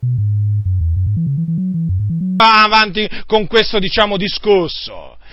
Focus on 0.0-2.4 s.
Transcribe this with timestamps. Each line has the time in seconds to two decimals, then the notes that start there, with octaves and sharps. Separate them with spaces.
0.03 B2
0.18 G#2
0.65 F#2
0.81 E2
0.96 F#2
1.06 G#2
1.16 E3
1.27 C#3
1.37 E3
1.48 E3
1.58 F#3
1.74 E3
1.89 F#2
1.99 G#2
2.09 E3
2.21 F#3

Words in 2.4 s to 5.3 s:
avanti con questo, diciamo, discorso.